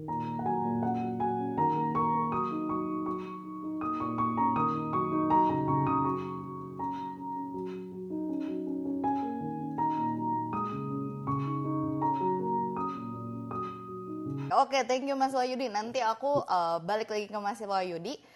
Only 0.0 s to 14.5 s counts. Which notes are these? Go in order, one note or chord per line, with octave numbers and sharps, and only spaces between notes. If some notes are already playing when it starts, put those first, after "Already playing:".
Already playing: D#3
A#2 A#5
A#3
F#5
F#3 G#5
A#2
C#4 F#5
F#3
F#3 G#5
C#4
D#3 A#5
A#3
A#3 C#6
A#3
F#3 D#6
D#4
F#3 C#6
D#4
F#3 C#6
F#3
D#4
D#4
A#3 D#6
A#2 C#6
A#2 C#6
C#4 A#5
D#3 D#6
D#4
F#3 C#6
D#4
F#3 A#5
C#3 A#5
C#3 C#6
C#3 D#6
F#3 C#6
F#3
F#3
F#3
C#4 A#5
F#3
C#4
C#4
F#3
F#3
F#3
D#4
C#4
F#3
C#4
C#4
C#4 G#5
A#3
D#3
C#4
D#4 A#5
A#2
F#3
A#2
G#3 D#6
C#3
C#4
C#3
C#3 C#6
D#4
D#4
C#3
C#4 A#5
F#3
A#3
F#3
C#4 D#6
A#2
A#2
C#4
F#3 D#6
F#3
F#3
D#4
C#3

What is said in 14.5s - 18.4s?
Oke, thank you Mas Wahyudi. Nanti aku uh, balik lagi ke Mas Wahyudi.